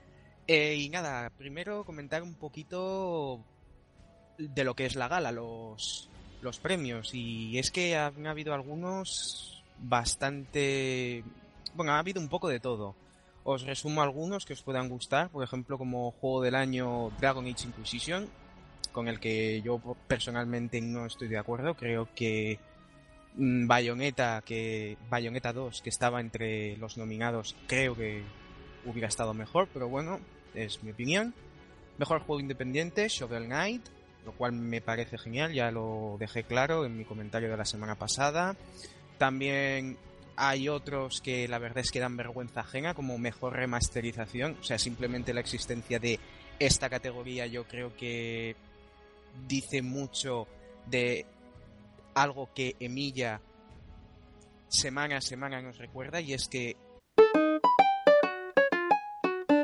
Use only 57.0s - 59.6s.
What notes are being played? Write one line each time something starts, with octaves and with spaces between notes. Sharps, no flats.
A4
D#4
B5
G5
D5
F#4
C#5
F4
G#5
F#4
D4